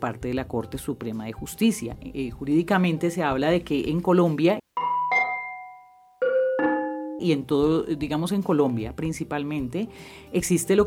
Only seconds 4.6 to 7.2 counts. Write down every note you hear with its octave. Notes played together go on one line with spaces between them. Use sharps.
B5
F#5
C5
D#4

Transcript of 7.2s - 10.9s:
y en todo, digamos en Colombia principalmente, existe lo